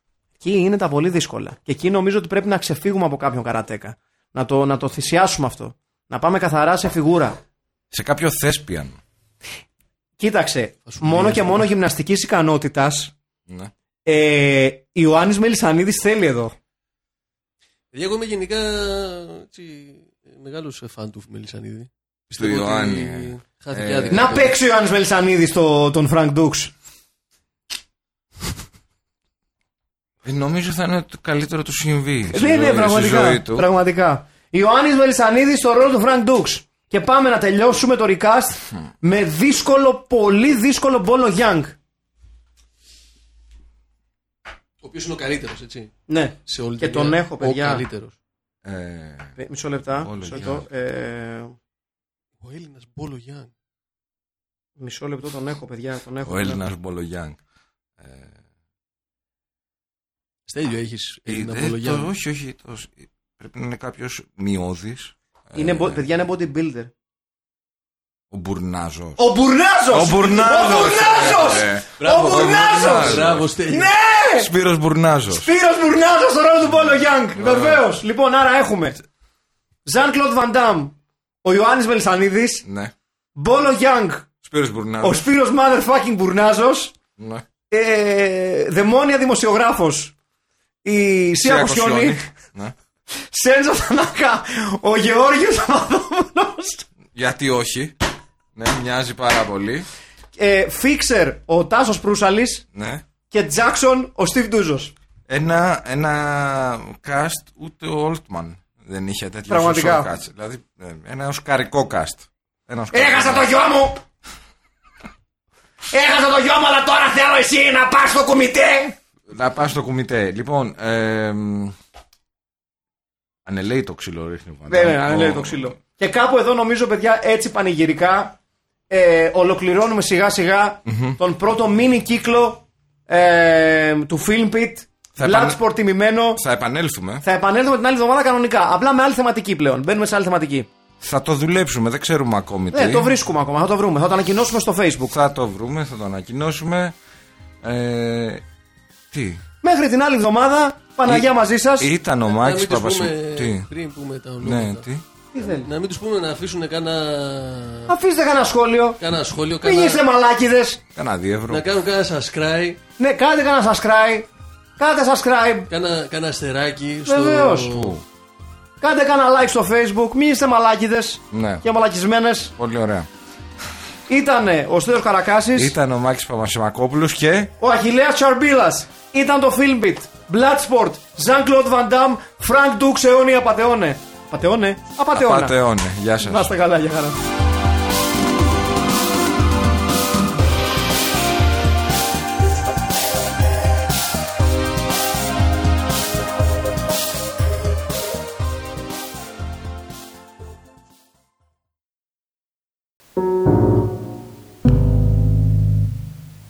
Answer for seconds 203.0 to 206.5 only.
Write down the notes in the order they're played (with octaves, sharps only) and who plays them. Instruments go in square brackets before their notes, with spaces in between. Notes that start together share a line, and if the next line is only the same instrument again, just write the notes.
[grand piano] F#3
A#1 G#2 F3 F#3
[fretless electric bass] G#1 F#2 C3 B3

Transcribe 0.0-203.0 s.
Εκεί είναι τα πολύ δύσκολα. Και εκεί νομίζω ότι πρέπει να ξεφύγουμε από κάποιον καρατέκα. Να το, να το θυσιάσουμε αυτό. Να πάμε καθαρά σε φιγούρα. Σε κάποιο θέσπιαν. Κοίταξε, σου μόνο μιλήσω. και μόνο γυμναστικής ικανότητας. Ναι. Ε, Ιωάννης Μελισανίδης θέλει εδώ. Παιδιά, εγώ είμαι γενικά έτσι, μεγάλος φαν του Μελισανίδη. Του Πιστεύω ότι Ιωάννη. ε. Χάθηκε Ε, άδικα. Να παίξει ο Ιωάννης Μελισσανίδης τον Φρανκ Ντουξ. Ε, νομίζω θα είναι το καλύτερο του συμβεί. στη Ναι, ναι, ζωή- στη πραγματικά. ζωή του. πραγματικά. Ιωάννης Μελισσανίδης στο ρόλο του Φρανκ Ντουξ. Και πάμε να τελειώσουμε το recast με δύσκολο, πολύ δύσκολο Μπόλο Γιάνγκ. Ο οποίος είναι ο καλύτερος, έτσι. Ναι. Σε όλη Και την τον δουλειά. έχω, παιδιά. Ο καλύτερος. Ε, Ε, Μισό λεπτά. Μπόλο Μισό Γιάνγκ. λεπτό, ε, Ο Έλληνας Μπόλο Γιάνγκ. μισό λεπτό τον έχω, παιδιά. Τον έχω, ο τον έχω. Έλληνα Μπολογιάνγκ. Στέλιο έχεις Έλληνα Ε, Μπόλο το- Γιάνγκ; όχι, όχι. το- πρέπει να είναι κάποιος μειώδης. Είναι, μπο- παιδιά, είναι bodybuilder. Ο Μπουρνάζος. Ο Μπουρνάζος! Ο Μπουρνάζος! Ο Μπουρνάζος! Ε, Ο Μπουρνάζος! Μπουρνάζος! Μπράβο, Στέλιο. Ναι! Σπύρος Μπουρνάζος. Σπύρος Μπουρνάζος στο ρόλος του Μπόλο Γιάνγκ. Βεβαίως. Λοιπόν, άρα έχουμε Ζαν Κλοντ Βαντάμ, ο Ιωάννης Μελισανίδης, Ναι. Μπόλο Γιάνγκ, Σπύρος Ο Μπουρνάδος. Σπύρος motherfucking Μπουρνάζος. Ναι. Ε, δαιμόνια δημοσιογράφος. Η Σία Σία Κοσιόνη. Κοσιόνη. Ναι. Σέντζο Θανάκα. Ο Γεώργιος Παπαδόπουλος. Γιατί όχι. Ναι, μοιάζει πάρα πολύ. Ε, Φίξερ ο Τάσος Προύσαλης. Ναι. Και Τζάξον ο Στίβ Ντούζος. Ένα, ένα cast ούτε ο Oltman δεν είχε τέτοιο Πραγματικά. σωσό cast. Δηλαδή ε, ένα οσκαρικό cast. Ένα οσκαρικό Έχασα το cast. γιο μου! Έχασα το γιο μου, αλλά τώρα θέλω εσύ να πας στο κουμιτέ! Να πας στο κουμιτέ. Λοιπόν, ε, μ, ανελαίει το ξύλο ρίχνει. ο Βαντάμ. Βέβαια, αν λέει το ξύλο. Και κάπου εδώ νομίζω, παιδιά, έτσι πανηγυρικά ε, ολοκληρώνουμε σιγά σιγά τον πρώτο μίνι κύκλο ε, του Film Pit. Θα επανε- Bloodsport τιμημένο. Θα επανέλθουμε. Θα επανέλθουμε την άλλη εβδομάδα κανονικά. Απλά με άλλη θεματική πλέον. Μπαίνουμε σε άλλη θεματική. Θα το δουλέψουμε, δεν ξέρουμε ακόμη τι. Ναι, το βρίσκουμε ακόμα. Θα το βρούμε. Θα το ανακοινώσουμε στο Facebook. Θα το βρούμε, θα το ανακοινώσουμε. Ε, τι; Μέχρι την άλλη εβδομάδα, Παναγία Ή- μαζί σας. Ήταν ο Να Μάκης μην τους Παπασου... πούμε, Τι; πριν πούμε τα ονόματα. Ναι, τι; Τι θέλει; Να μην τους πούμε να αφήσουν κάνα, Αφήστε κανένα σχόλιο. κάνα σχόλιο, Μην είστε κάνα, μαλάκιδες. Κάνα διεύρο. να κάνουν κάνα subscribe, Ναι, κάντε κανένα subscribe. Κάντε subscribe. κάνα, κάνα αστεράκι στο. Βεβαίως. Πού; Κάντε κανένα like στο facebook. Μην είστε μαλάκιδες Ναι, και μαλακισμένες. πολύ ωραία. Ήτανε ο Στέλιος Καρακάσης Ήταν ο Μάκης Παπασημακόπουλος και ο Αχιλέας Τσαρμπίλας. Ήταν το Filmbit. Bloodsport. Jean-Claude Van Damme. Frank Dux αιώνια πατεώνε. Πατεώνε. Απατεώνα. Πατεώνε. Γεια σας. Να είστε καλά, για χαρά.